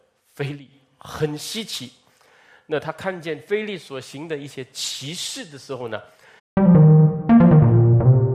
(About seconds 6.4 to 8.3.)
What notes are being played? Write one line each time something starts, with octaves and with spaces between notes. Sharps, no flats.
G3
F3
D#3
A#3
F3
D#3
A#2
A#2
C3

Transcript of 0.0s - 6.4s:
菲利，很稀奇。那他看见菲利所行的一些奇事的时候呢，